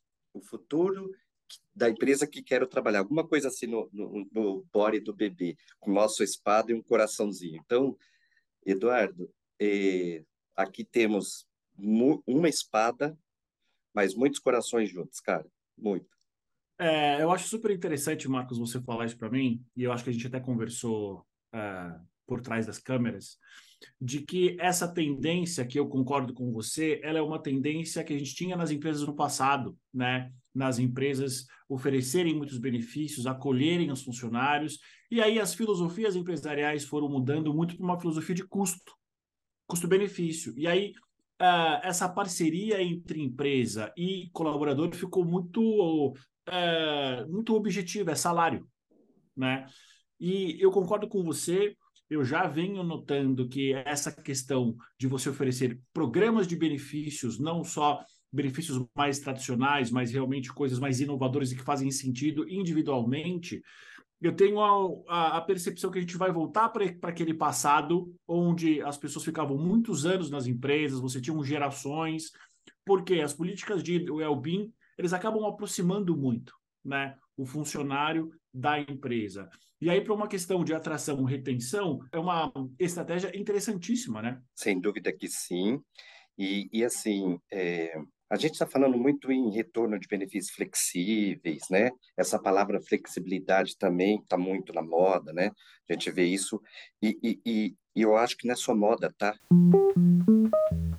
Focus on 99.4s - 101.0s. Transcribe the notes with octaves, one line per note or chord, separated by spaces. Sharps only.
F3
G4
F3
A3
D#5
E2